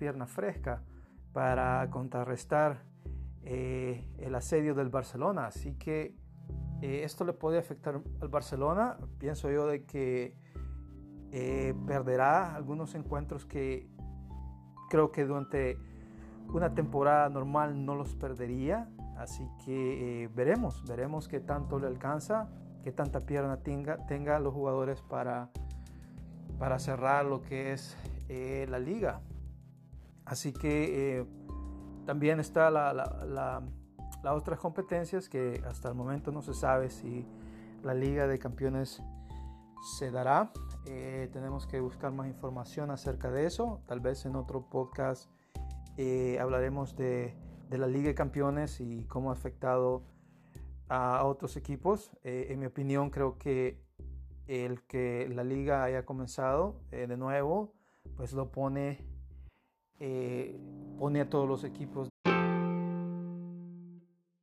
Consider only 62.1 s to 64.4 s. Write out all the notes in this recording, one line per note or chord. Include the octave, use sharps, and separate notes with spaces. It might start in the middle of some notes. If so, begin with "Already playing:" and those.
F3 G4 A4